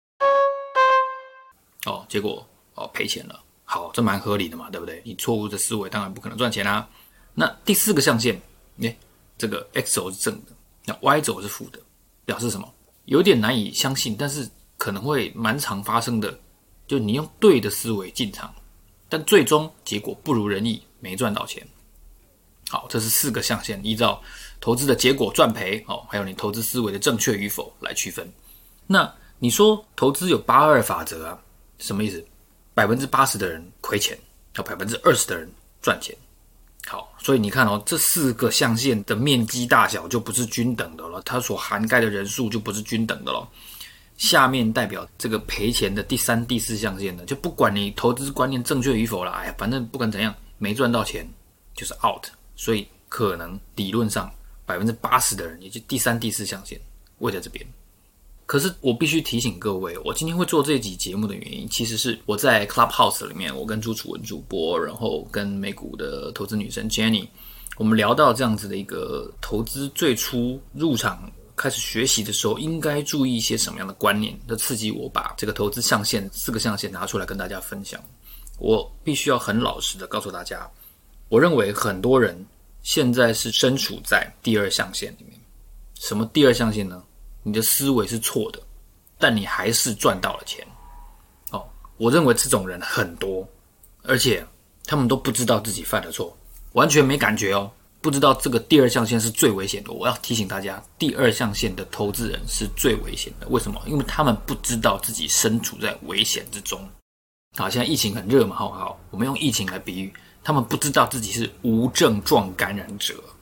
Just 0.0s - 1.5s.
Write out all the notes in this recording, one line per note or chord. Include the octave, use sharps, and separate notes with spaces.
C#5
C5